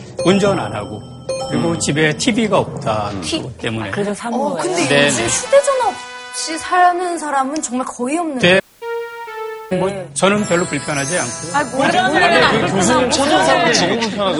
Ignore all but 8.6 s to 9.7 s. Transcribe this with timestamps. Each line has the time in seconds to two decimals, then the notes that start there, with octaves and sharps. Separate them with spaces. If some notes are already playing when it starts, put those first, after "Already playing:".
8.82 A#4
9.27 A4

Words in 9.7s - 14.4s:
네, 뭐 저는 별로 불편하지 않고요. 아, 우리가, 그 교수님 사람은 지금 불편하잖아요.